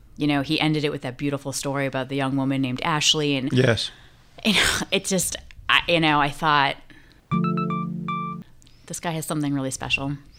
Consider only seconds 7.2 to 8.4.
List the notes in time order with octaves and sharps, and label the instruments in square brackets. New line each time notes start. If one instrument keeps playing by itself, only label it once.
[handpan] D3 F3 A3 [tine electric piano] D6
[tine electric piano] E6
E6
D6
D6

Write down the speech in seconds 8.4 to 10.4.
this guy has something really special.